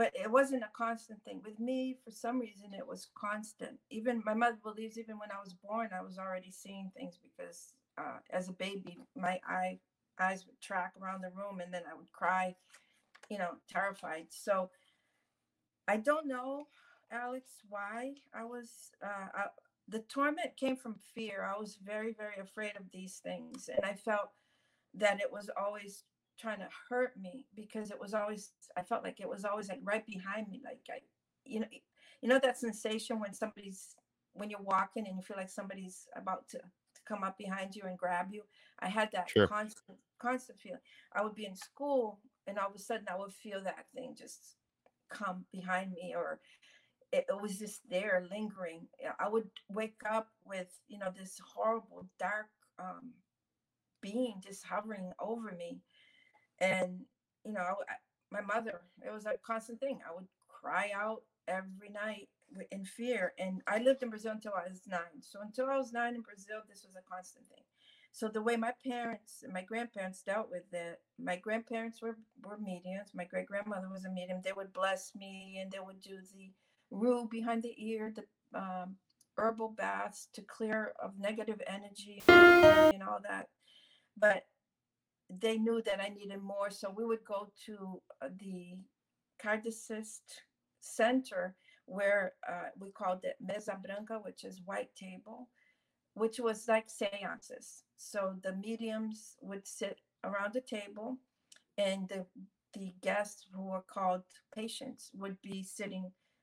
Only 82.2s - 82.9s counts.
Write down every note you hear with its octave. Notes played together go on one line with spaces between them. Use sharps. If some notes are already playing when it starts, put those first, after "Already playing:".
F4
D#4